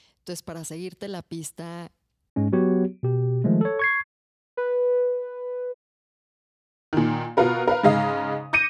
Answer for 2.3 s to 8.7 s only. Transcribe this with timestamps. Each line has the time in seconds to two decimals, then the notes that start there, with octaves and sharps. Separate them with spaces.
2.36 G#2 G#3 C#4
2.52 F#3 B3 F#4 G4 C#5
3.03 B2 G4
3.44 D#3 F3 G#3 A3
3.61 A4 C#5
3.79 C#6 G#6 C7
4.57 B4
6.93 A#2 D#3
7.37 B2 F4 F#4 A#4 B4
7.68 A#4 B4 F5
7.83 G#2 C#3 G#3 D#5 F5 D#6
8.53 D6 G6 A#6 C#7 D#7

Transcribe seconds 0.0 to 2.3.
Entonces, para seguirte la pista,